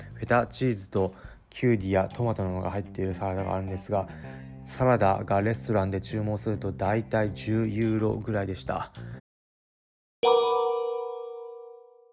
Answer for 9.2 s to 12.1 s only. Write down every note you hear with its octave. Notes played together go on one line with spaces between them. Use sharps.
A#4 B4 F#5 A#5 B5 D6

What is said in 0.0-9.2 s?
フェタチーズとキュウリやトマトなどが入っているサラダがあるんですが サラダがレストランで注文すると大体10ユーロぐらいでした。